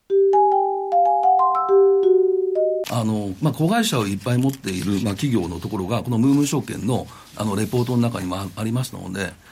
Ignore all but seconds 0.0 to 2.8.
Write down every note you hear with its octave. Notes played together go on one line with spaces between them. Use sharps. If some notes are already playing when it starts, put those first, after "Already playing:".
G4
G#5
G5
F5
G#5
F#5
C6
E6
G4
F#4
D#5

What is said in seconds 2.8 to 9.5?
あのまあ、子会社をいっぱい持っている、まあ、企業のところが、このムーム証券のあのレポートの中にもありますので、